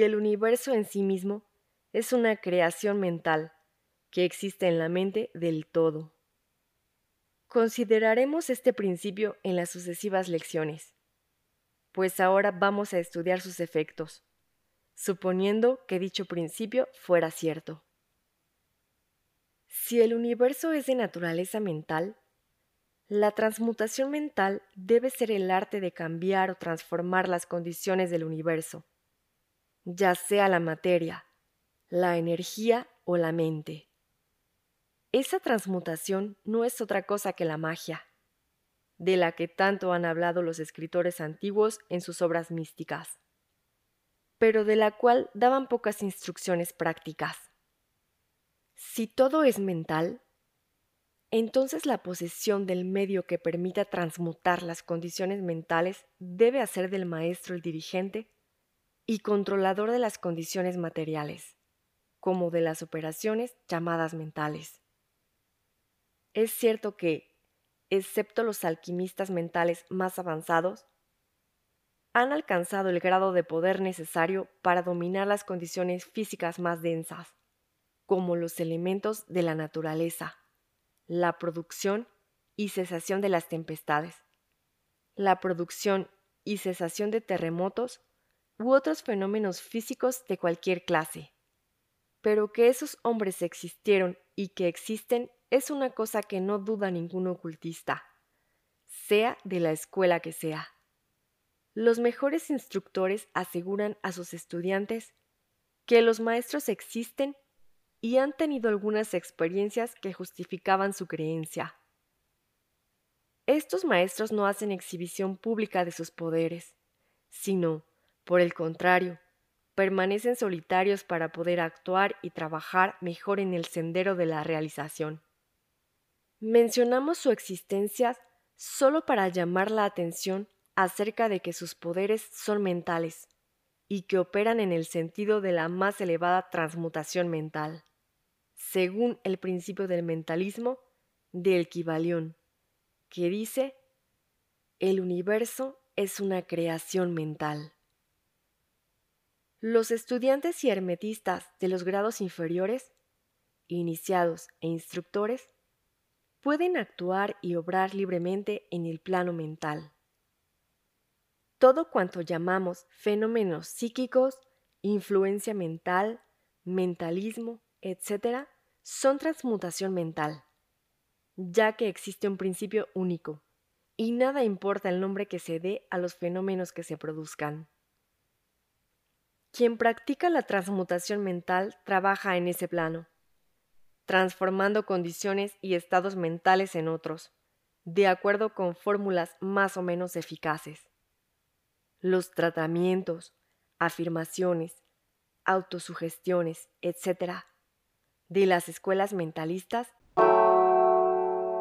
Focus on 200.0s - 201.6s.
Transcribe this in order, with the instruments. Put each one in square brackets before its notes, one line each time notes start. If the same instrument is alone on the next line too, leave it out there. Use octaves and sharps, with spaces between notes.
[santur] F#3 A3 E4 G5